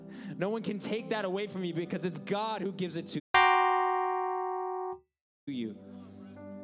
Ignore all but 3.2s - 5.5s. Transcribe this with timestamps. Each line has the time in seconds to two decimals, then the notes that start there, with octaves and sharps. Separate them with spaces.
3.34 F#4 G5 A#5 C6 D6